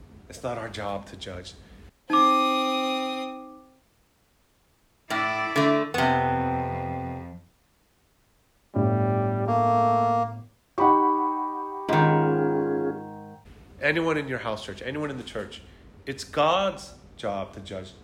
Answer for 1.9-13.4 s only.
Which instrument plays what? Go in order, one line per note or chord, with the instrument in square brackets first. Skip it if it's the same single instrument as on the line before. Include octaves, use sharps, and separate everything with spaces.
[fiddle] C4 D#6 [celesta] D#4 D6
[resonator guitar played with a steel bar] A2 [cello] E4 D5
[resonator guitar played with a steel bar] D3 A3
[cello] F2 [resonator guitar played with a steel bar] C3 B3
[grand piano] G1 A2 [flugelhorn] G3
[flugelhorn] A3 [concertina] A#3
[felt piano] D#4 G4 [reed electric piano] F#5 B5 C#6
[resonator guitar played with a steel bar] G#2 D#3 [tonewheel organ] C#4 F4 G#4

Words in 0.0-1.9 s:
It's not our job to judge.